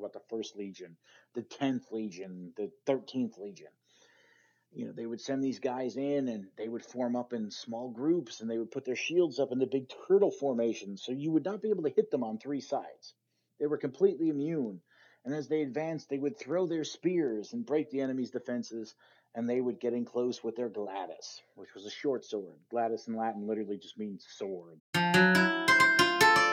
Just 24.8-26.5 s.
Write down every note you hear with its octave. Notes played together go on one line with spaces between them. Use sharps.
F3
F#3
E4
C5
C5
F4
A4
D5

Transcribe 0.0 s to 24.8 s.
about the first legion, the 10th legion, the 13th legion. You know, they would send these guys in and they would form up in small groups and they would put their shields up in the big turtle formation. So you would not be able to hit them on three sides. They were completely immune. And as they advanced, they would throw their spears and break the enemy's defenses, and they would get in close with their gladius, which was a short sword. Gladius in Latin literally just means sword.